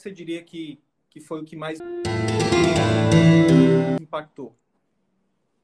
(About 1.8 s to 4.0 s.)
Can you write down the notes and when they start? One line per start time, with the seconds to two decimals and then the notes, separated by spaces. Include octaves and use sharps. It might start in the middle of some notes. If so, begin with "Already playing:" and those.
Already playing: F4
2.05 A2
2.28 A4
2.40 E3 G4
2.52 F4
2.64 E4
2.76 A2 D4
3.12 E3
3.48 C3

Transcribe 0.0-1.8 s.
você diria que que foi o que mais